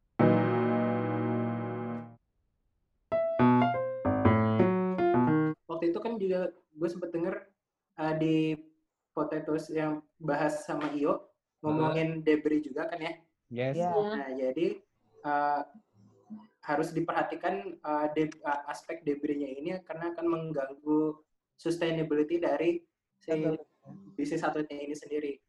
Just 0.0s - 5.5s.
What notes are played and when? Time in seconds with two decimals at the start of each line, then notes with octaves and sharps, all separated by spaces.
0.19 A#2 D#3 E3 F#3 D#4
3.12 E5
3.39 B2
3.62 F5
3.74 C5
4.05 G#1
4.25 A2
4.59 F#3
4.98 F4
5.14 B2
5.27 D#3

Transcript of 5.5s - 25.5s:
waktu itu kan juga gue sempet denger uh, di Potatoes yang bahas sama Iyo ngomongin debris juga kan ya. Yes. Ya. Nah jadi uh, harus diperhatikan uh, de- uh, aspek debrisnya ini karena akan mengganggu sustainability dari si bisnis satelitnya ini sendiri.